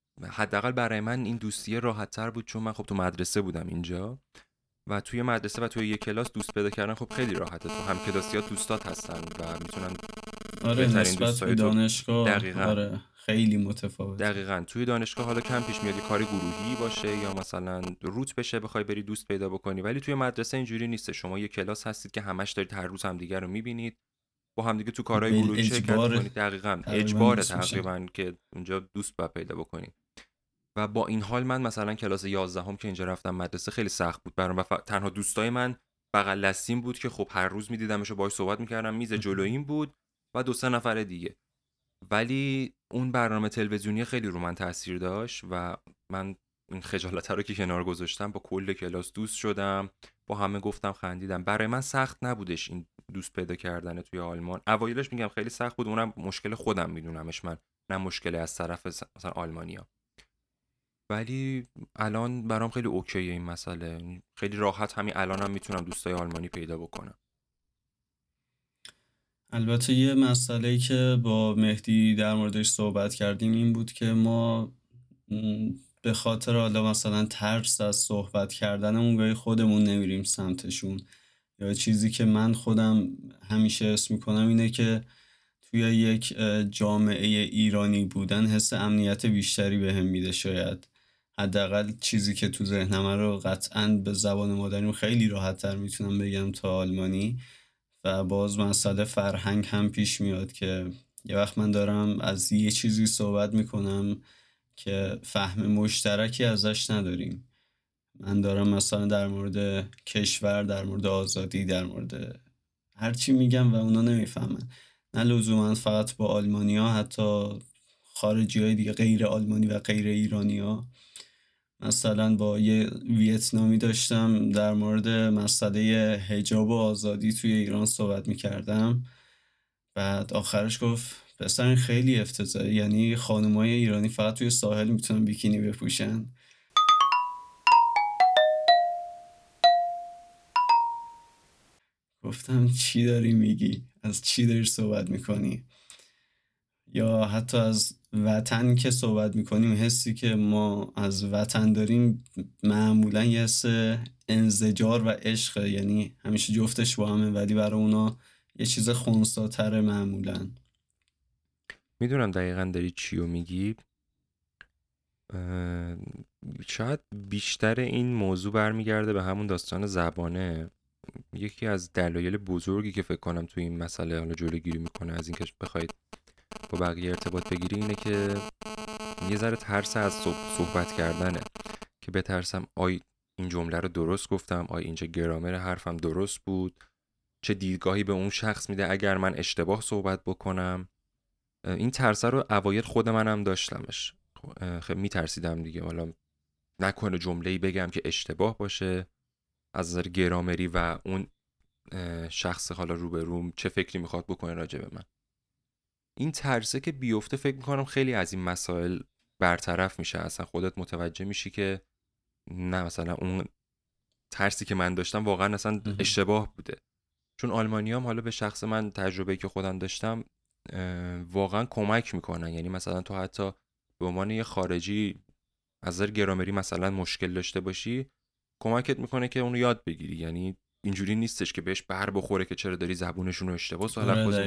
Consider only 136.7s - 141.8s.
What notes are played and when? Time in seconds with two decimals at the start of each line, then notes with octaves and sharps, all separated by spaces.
136.77 D#6
136.89 D#6
137.01 C#6
137.12 B5
137.67 B5
137.72 A#5
137.96 G#5
138.20 F#5
138.37 D#5
138.68 F5
139.64 F5
140.56 B5
140.69 A#5